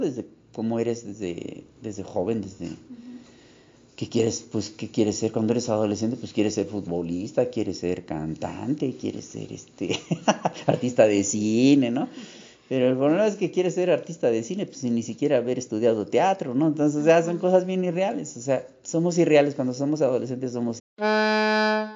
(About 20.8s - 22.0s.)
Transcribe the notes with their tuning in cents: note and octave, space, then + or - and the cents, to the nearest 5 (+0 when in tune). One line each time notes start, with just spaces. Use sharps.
A3 -40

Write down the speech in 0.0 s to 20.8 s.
Desde como eres desde, desde joven, desde, ¿qué quieres, pues, qué quieres ser cuando eres adolescente? Pues quieres ser futbolista, quieres ser cantante, quieres ser este artista de cine, ¿no? Pero el problema es que quieres ser artista de cine, pues sin ni siquiera haber estudiado teatro, ¿no? Entonces, o sea, son cosas bien irreales, o sea, somos irreales, cuando somos adolescentes somos